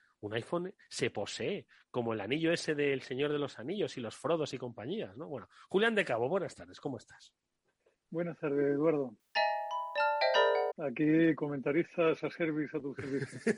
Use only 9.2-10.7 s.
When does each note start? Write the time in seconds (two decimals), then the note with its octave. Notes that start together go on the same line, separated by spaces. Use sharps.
9.35 D#5 E5 G#5 A#5 A6
9.71 B5
9.96 D5 A5 F6
10.21 C5 D#5 E5 G5
10.34 G#4 A#4 D5 A#5 B5 G6
10.55 F#5